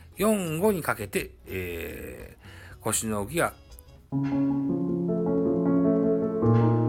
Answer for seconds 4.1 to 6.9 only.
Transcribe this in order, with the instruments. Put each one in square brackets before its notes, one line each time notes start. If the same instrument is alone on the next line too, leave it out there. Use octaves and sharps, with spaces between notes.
[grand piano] C#3
C#4
C#4
F3
F3
A3
C#4
F3
C#4
A3
A3
A3
A#2
D#4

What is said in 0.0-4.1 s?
?4、5にかけて、えー、腰の動きが